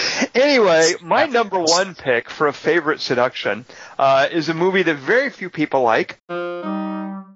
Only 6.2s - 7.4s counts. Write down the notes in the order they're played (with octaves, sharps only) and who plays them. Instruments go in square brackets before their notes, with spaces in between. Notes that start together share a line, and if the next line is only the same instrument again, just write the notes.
[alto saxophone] F3
[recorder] G3 [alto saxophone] D#4